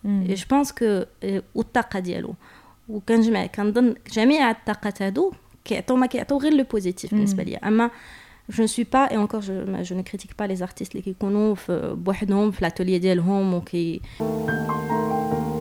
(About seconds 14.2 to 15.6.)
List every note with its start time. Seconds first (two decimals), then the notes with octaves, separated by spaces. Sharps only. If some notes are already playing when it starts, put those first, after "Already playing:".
Already playing: D#2 D#3 A3 A5
14.48 D#2 G6
14.69 C6
14.90 D#3 A3 A#5
15.10 G5
15.31 D#2 A#4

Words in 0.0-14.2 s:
je pense que والطاقه ديالو. وكنجمع كنظن جميع الطاقات هادو كيعطيو ما كيعطيو غير le positif بالنسبة ليا. أما je ne suis pas et encore je je ne critique pas les artistes اللي كيكونوا بوحدهم في l'atelier ديالهم وكي